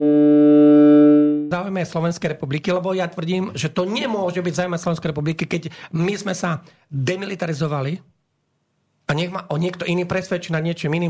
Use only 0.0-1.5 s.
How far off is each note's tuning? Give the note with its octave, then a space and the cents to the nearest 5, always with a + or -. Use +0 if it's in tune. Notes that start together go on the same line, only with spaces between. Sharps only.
D3 +15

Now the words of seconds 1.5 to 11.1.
záujme Slovenskej republiky, lebo ja tvrdím, že to nemôže byť záujme Slovenskej republiky, keď my sme sa demilitarizovali, a nech ma o niekto iný presvedčí na niečím iným,